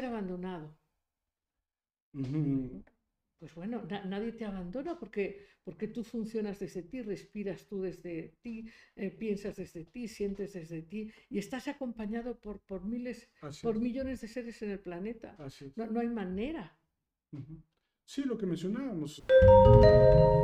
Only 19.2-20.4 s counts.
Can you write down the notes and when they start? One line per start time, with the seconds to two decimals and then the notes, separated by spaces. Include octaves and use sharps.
19.29 C5
19.42 G2
19.48 A#5
19.65 A#2 G#4
19.73 D#3
19.81 C#3 D#5
19.89 C3
20.00 C5
20.12 D#3
20.18 A#5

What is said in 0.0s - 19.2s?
abandonado pues bueno, nadie te abandona porque, porque tú funcionas desde ti, respiras tú desde ti, eh, piensas desde ti, sientes desde ti y estás acompañado por, por miles, por millones de seres en el planeta. no, no, hay manera. Sí, lo que mencionábamos,